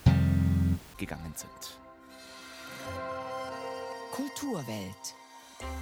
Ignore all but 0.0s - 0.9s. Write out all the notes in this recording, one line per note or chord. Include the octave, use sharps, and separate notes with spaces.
F2 C3 D#3 G3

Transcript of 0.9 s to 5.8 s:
gegangen sind. Kulturwelt.